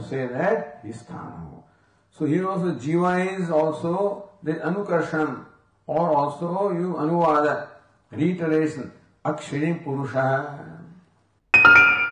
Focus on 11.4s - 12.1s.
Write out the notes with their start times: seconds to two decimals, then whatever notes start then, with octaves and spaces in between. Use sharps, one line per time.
11.54 D#7
11.65 F6
11.76 D7